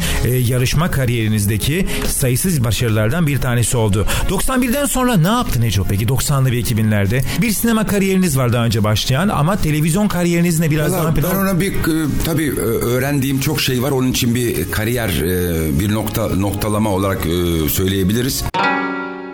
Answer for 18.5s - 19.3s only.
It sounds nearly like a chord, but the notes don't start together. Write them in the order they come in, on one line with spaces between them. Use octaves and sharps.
F#3 G3 C#4